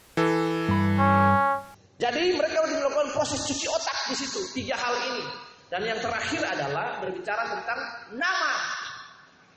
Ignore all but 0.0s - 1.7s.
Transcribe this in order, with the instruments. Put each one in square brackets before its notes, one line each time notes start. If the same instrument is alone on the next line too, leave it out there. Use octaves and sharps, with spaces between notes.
[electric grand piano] E3 A4
[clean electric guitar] G2 B5
[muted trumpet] C#4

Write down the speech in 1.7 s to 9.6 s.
Jadi mereka melakukan proses cuci otak di situ. Tiga hal ini. Dan yang terakhir adalah berbicara tentang nama.